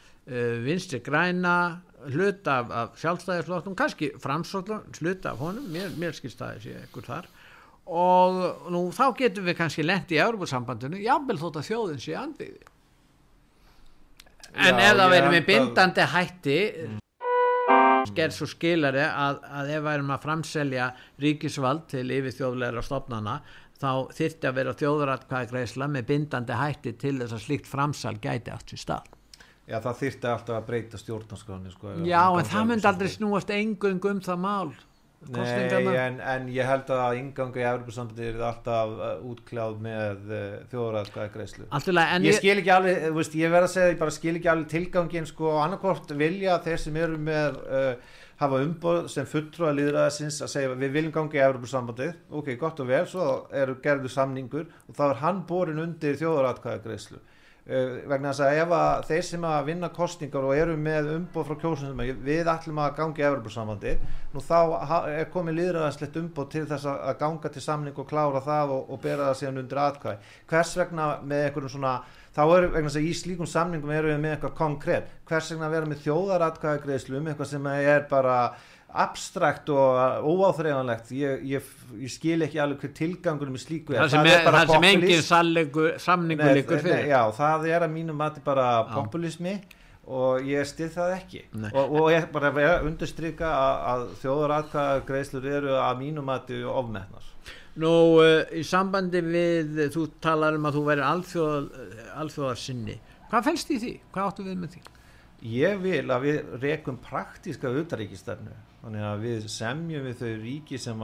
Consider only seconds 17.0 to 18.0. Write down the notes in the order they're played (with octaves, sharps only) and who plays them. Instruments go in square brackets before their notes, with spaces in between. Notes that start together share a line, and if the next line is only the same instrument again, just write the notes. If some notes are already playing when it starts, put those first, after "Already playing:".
[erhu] B4
[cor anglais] A#3 [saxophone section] C4 G4 E5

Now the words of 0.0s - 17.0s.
vinstri græna hlut af, af sjálfstæðisflottum kannski framsóttan hlut af honum mér, mér skilst það þessi ekkur þar. Og nú þá getum við kannski lendi í Európa-sambandinu, jábel þótt að þjóðin sé andviði en Já, ef það verður með bindandi hætti mm.